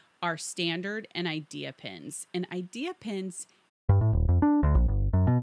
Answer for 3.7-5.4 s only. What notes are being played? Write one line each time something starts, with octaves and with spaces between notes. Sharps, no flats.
G2
A2
D#1
F2
D4
D2
A#1
G1
F#2
B2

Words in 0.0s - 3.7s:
are standard and idea pins. And idea pins